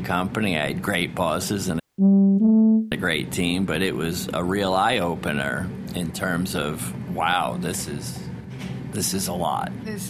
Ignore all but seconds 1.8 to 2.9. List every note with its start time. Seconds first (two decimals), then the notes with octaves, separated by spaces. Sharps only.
2.00 G3
2.40 A3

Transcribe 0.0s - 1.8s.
company. I had great bosses and